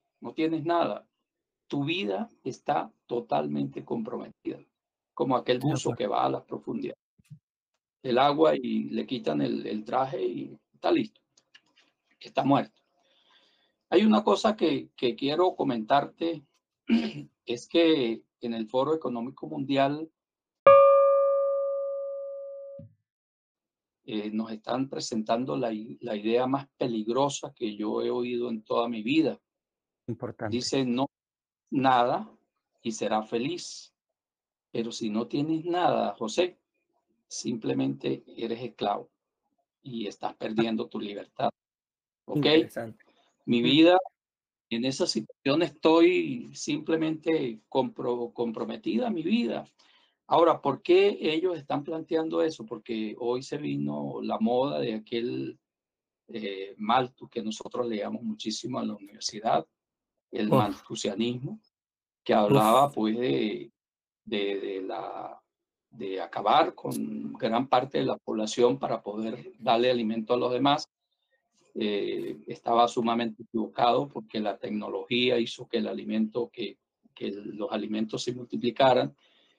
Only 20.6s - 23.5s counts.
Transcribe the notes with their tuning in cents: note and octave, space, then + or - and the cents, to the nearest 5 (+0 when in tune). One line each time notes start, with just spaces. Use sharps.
C#5 +0 D6 +35